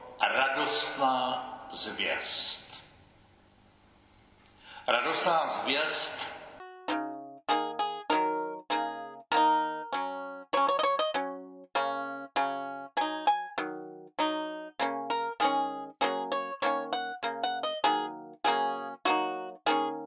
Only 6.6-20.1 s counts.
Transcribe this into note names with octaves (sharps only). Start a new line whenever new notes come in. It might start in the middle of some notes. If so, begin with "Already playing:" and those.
Already playing: F#4
C#3 F#3 D#4
D#3 A#3 D#4 G#4
G#4
D#3 F#3 D#4 A#4
C#3 A#3 D#4 G#4
D#3 A#3 D#4 A#4
F#3 C#4
F#3 C#4 C#5
C#5
D#5
C#5
D#5
F#3 C#4
C#3 A#3 C#4
C#3 F#3 C#4
F#3 D#4 G#5
G#5
D#3 F#3
F#3 D#4
C#3 A#3 C#4
A#4
D#3 G#3 C#4 G#4
F#3 A#3 C#4 G#4
C#5
D#3 A#3 C#4 C#5
F#5
C#3 A#3
F#5
D#5
D#3 F#3 A#3 G#4
C#3 F#3 A#3 C#4 G#4
F#3 A#3 D#4 F#4
D#3 A#3 C#4 G#4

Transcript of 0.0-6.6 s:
radostná zvěst. Radostná zvěst